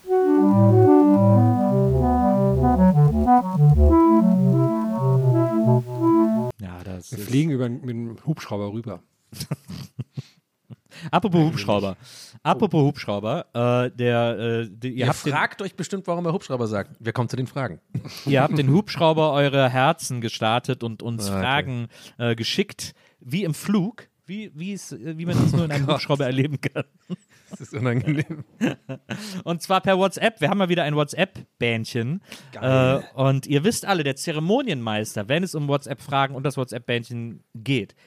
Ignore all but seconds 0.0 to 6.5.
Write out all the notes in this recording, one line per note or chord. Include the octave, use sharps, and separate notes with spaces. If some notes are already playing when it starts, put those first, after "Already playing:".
F#4
D4
G3
A2
F#4
D4
G3
A2
B3
G3
C3
D2
B3
G3
C3
D2
B3
F#3
D3
D2
B3
F#3
D3
D2
E4
A3
F#3
C3
E4
A3
F#3
C3
B2
E4
A3
B2
B2
E4
A3
B2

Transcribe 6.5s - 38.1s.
Ja, das Wir ist. fliegen über, mit dem Hubschrauber rüber. Apropos Hubschrauber. Apropos Hubschrauber. Äh, der, äh, die, ihr, Ihr habt den, fragt euch bestimmt, warum er Hubschrauber sagt. Wir kommen zu den Fragen. ihr habt den Hubschrauber eure Herzen gestartet und uns Ah, okay. Fragen äh, geschickt, wie im Flug. Wie, wie, es, äh, wie man es nur in einem Hubschrauber erleben kann. Das ist unangenehm. Und zwar per WhatsApp. Wir haben mal wieder ein WhatsApp-Bähnchen. Äh, und ihr wisst alle, der Zeremonienmeister, wenn es um WhatsApp-Fragen und das WhatsApp-Bähnchen geht,